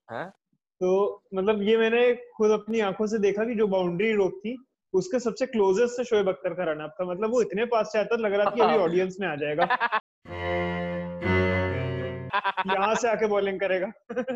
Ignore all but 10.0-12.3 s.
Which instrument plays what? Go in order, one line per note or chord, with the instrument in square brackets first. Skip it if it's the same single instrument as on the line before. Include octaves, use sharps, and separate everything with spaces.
[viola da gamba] F2 F3
F#2 F#3
C3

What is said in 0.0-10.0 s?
हाँ? तो मतलब ये मैंने खुद अपनी आँखों से देखा कि जो बाउंड्री रोक थी उसके सबसे क्लोजेस्ट से शोएब अख्तर का रन था। मतलब वो इतने पास से आता लग रहा था कि अभी ऑडियंस में आ जाएगा।